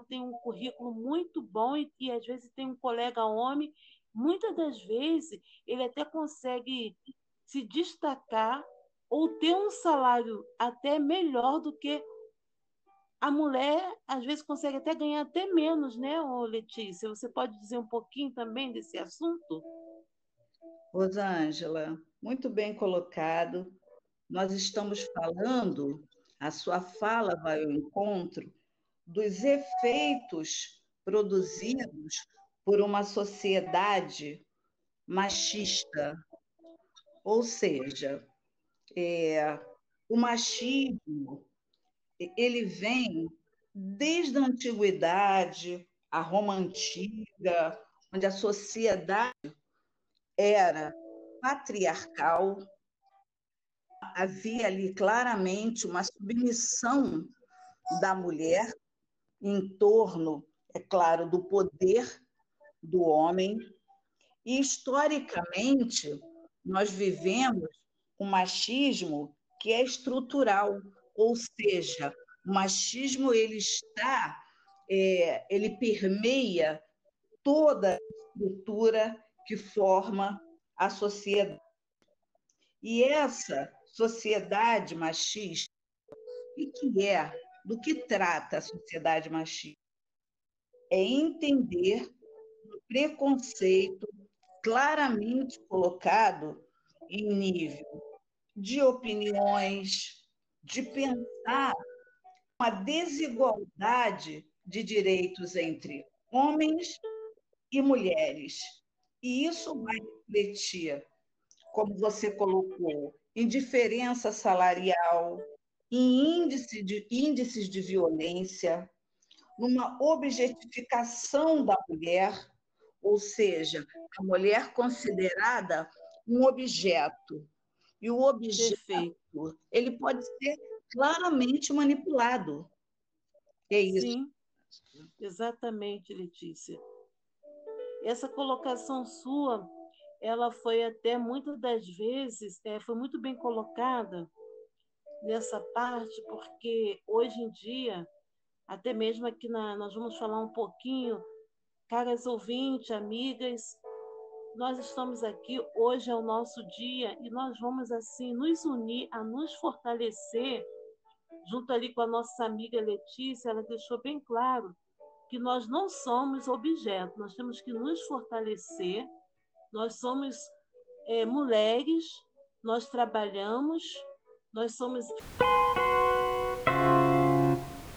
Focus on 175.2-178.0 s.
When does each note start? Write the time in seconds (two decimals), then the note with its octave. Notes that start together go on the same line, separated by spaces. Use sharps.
175.41 B4 G#5 C6
175.76 F#4 B4 C6
176.67 C#3 F4 F#4 C5 E5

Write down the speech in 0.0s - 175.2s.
tem um currículo muito bom e, e às vezes tem um colega homem. Muitas das vezes ele até consegue se destacar ou ter um salário até melhor do que a mulher, às vezes consegue até ganhar até menos, né, Letícia? Você pode dizer um pouquinho também desse assunto? Rosângela, muito bem colocado. Nós estamos falando, a sua fala vai ao encontro dos efeitos produzidos por uma sociedade machista. Ou seja, é, o machismo ele vem desde a antiguidade, a Roma antiga, onde a sociedade era patriarcal, havia ali claramente uma submissão da mulher em torno, é claro, do poder do homem. E historicamente, nós vivemos um machismo que é estrutural, ou seja, o machismo ele está, é, ele permeia toda a estrutura que forma a sociedade. E essa sociedade machista, o que é? Do que trata a sociedade machista? É entender o preconceito claramente colocado em nível de opiniões, de pensar uma desigualdade de direitos entre homens e mulheres. E isso vai refletir, como você colocou, em diferença salarial, em índice de, índices de violência, numa objetificação da mulher, ou seja, a mulher considerada um objeto. E o objeto Perfeito ele pode ser claramente manipulado. É isso. Sim, exatamente, Letícia. Essa colocação sua, ela foi até muitas das vezes, é, foi muito bem colocada nessa parte, porque hoje em dia, até mesmo aqui na, nós vamos falar um pouquinho, caras ouvintes, amigas, nós estamos aqui, hoje é o nosso dia e nós vamos assim nos unir, a nos fortalecer, junto ali com a nossa amiga Letícia, ela deixou bem claro que nós não somos objeto, nós temos que nos fortalecer, nós somos é, mulheres, nós trabalhamos, nós somos